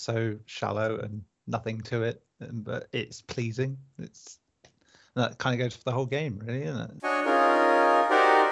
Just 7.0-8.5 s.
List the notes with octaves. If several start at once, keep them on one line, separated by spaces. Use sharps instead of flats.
D4 F#4 C#5 D#5 G#5 C#6
C#4 D#4 F4 G#4 A#4
D#4 F#4 G4 A#4 C5 D5